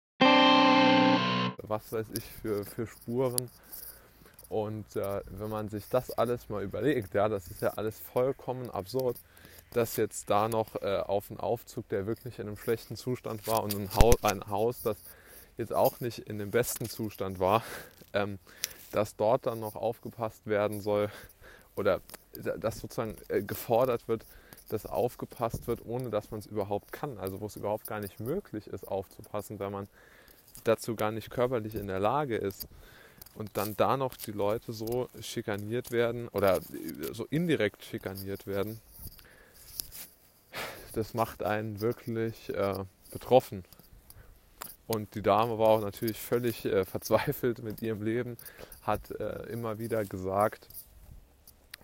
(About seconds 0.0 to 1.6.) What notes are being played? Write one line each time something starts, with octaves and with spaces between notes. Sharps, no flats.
B1 C4 D4 C5